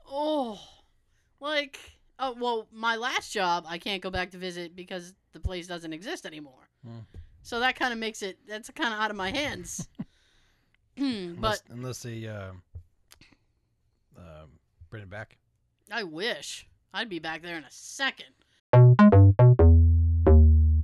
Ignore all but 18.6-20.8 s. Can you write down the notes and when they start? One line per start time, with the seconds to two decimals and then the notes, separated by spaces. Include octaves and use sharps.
18.73 B2
18.99 G#3
19.12 G2
19.39 B2
19.59 E2
20.27 D#2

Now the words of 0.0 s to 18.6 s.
Oh, like oh well, my last job I can't go back to visit because the place doesn't exist anymore. Hmm. So that kind of makes it that's kind of out of my hands. but Unless, unless they uh, uh, bring it back. I wish I'd be back there in a second.